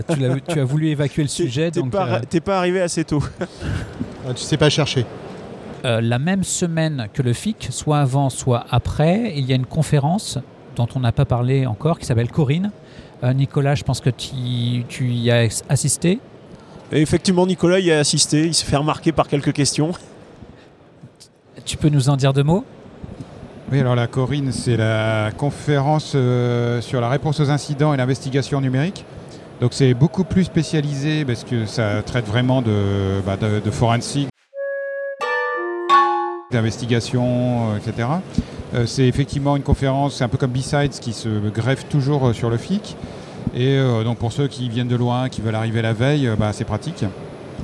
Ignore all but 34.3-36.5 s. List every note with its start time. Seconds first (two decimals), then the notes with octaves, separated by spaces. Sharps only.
34.54 C#5
35.21 A#4 B4 D5 A5
35.56 F4
35.90 G#5 A5 C#6 F#6